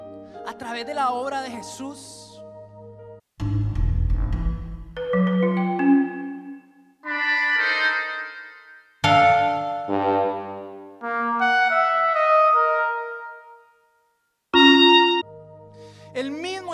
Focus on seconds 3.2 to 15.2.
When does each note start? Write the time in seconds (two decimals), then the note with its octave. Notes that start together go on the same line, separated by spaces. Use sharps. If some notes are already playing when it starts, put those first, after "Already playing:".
3.40 G#1 D4
3.75 E1
4.10 G#1
4.33 E3
4.97 B4
5.13 F#3
5.27 B4
5.43 F4
5.57 G5
5.79 C#4
7.06 D4 B5
7.56 D#4 A4 A#4 C5
9.04 D4 A4 F5
9.89 G2
11.03 A#3
11.41 F#5
11.71 E5
12.15 D#5
12.55 A#4
14.54 C#4 F4 A#5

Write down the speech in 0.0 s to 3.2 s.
a través de la obra de Jesús.